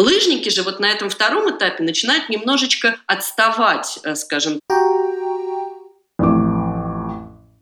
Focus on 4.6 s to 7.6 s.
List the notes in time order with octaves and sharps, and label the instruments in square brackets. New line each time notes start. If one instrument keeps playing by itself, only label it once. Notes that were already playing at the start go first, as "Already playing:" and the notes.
[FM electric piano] F#4 G4 G5 A#5
[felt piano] A1 F2 A2 D6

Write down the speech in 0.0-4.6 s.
Лыжники же вот на этом втором этапе начинают немножечко отставать, э, скажем